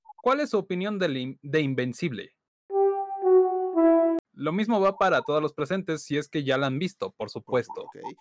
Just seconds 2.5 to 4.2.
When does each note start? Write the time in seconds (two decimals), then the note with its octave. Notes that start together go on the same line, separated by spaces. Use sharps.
2.73 G4
3.24 F#4
3.76 E4